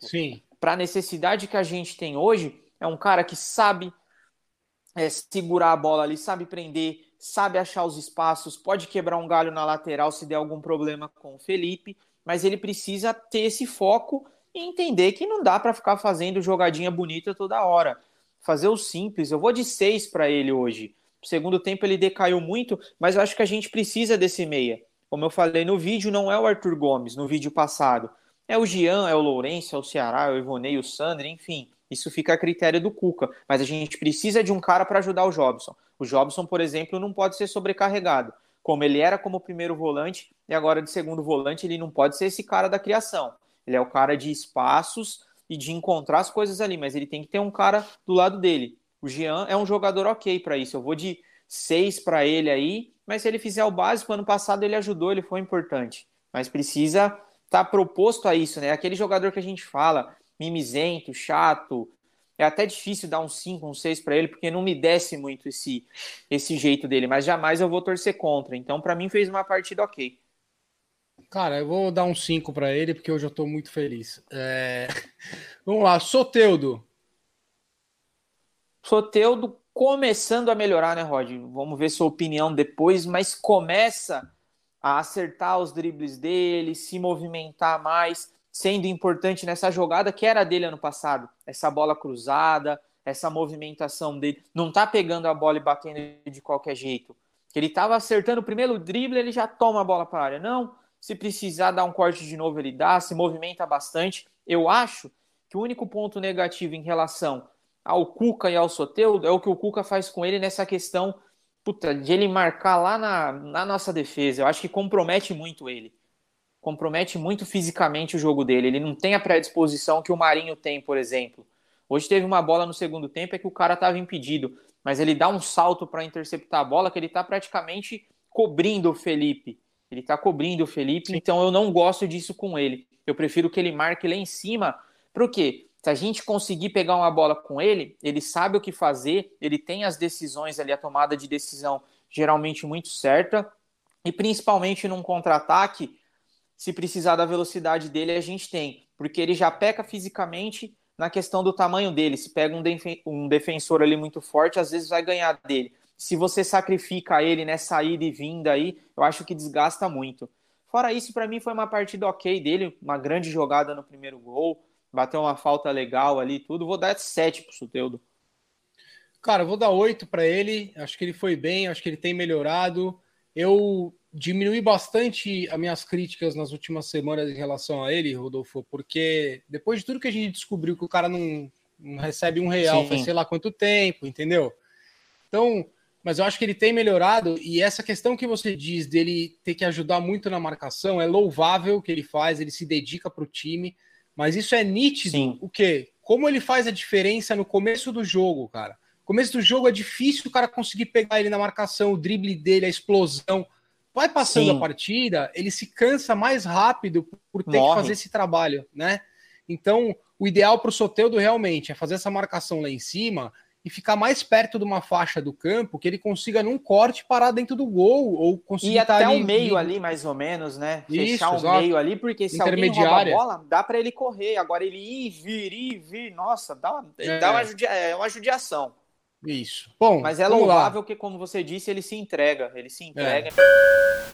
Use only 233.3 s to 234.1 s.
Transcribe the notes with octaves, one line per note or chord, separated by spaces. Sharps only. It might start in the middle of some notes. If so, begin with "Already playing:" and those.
C#5 F#6 G6